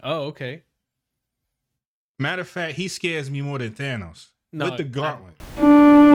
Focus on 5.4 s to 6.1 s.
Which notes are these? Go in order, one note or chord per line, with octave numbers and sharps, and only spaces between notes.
D4